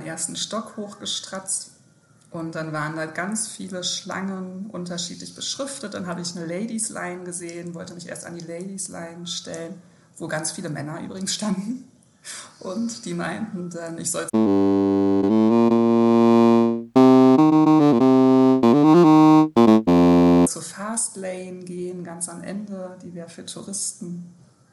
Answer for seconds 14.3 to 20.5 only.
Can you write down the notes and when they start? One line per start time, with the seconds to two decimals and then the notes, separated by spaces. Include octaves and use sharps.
14.33 A2
14.46 G2
15.22 G2
15.29 A2
15.50 A#2
15.70 A#2
16.95 C3
17.38 D#3
17.51 D#3
17.66 D#3
17.79 D3
17.92 A#2
18.00 C3
18.62 A#2
18.73 D3
18.83 D#3
18.94 F3
19.04 D#3
19.56 A#2
19.67 A2
19.87 F2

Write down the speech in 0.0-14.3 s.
ersten Stock hochgestratzt und dann waren da ganz viele Schlangen unterschiedlich beschriftet. Dann habe ich eine Ladies Line gesehen, wollte mich erst an die Ladies Line stellen, wo ganz viele Männer übrigens standen. Und die meinten dann, ich soll